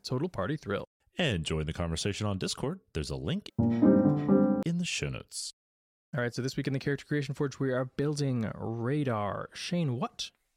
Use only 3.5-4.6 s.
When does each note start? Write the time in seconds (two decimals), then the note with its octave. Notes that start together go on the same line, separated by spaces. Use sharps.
3.58 A#2
3.82 G3 C4 D#4
4.05 D3
4.28 G3 C4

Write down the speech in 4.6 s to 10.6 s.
in the show notes. All right, so this week in the Character Creation Forge, we are building Radar. Shane, what